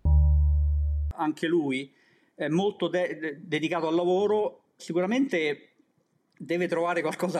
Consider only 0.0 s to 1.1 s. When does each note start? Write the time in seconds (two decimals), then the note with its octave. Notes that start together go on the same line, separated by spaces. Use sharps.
0.05 D2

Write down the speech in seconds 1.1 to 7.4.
anche lui, è molto de- de- dedicato al lavoro. Sicuramente deve trovare qualcosa